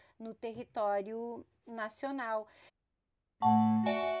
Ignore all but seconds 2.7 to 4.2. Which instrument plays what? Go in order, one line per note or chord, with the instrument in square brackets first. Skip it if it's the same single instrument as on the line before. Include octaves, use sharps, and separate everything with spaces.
[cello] A2 [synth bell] F#5 A5 C#6
[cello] F#4 [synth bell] D5 E5 G#5